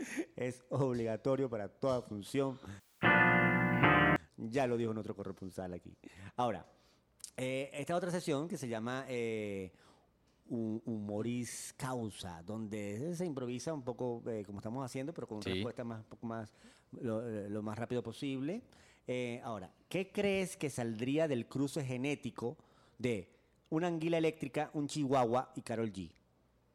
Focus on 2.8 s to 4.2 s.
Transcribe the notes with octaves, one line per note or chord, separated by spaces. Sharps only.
B1 A#2 F3 B3 D4
D#2 D3 F3 G#3 D#4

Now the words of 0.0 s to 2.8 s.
Es obligatorio para toda función.